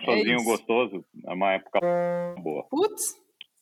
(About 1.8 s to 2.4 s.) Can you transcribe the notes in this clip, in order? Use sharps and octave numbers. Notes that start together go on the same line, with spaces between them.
F3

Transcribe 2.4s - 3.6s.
boa. Putz!